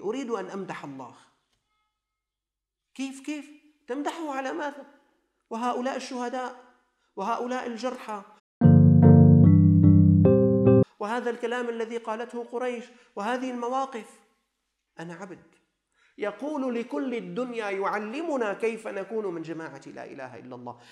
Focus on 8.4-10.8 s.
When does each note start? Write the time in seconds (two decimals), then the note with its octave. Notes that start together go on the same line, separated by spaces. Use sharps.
8.61 G2 D3 F3 A#3
9.02 G2 D3 F3 A#3
9.43 G2 E3 G3 D4
9.84 G2 E3 G3 D4
10.24 A#2 G3 C4 G4 C5
10.65 A#2 G3 C4 G4 C5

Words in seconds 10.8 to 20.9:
وهذا الكلام الذي قالته قريش وهذه المواقف. أنا عبد. يقول لكل الدنيا يعلمنا كيف نكون من جماعة لا إله إلا الله.